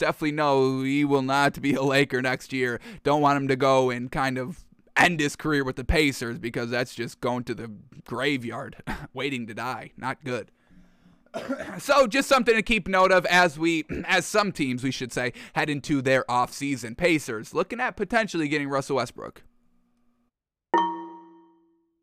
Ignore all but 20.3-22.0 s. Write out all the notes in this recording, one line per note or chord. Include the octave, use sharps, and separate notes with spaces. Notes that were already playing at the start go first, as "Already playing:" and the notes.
E4 C#6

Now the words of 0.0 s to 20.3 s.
Definitely know he will not be a Laker next year. Don't want him to go and kind of end his career with the Pacers because that's just going to the graveyard, waiting to die. Not good. so just something to keep note of as we as some teams we should say head into their offseason pacers looking at potentially getting russell westbrook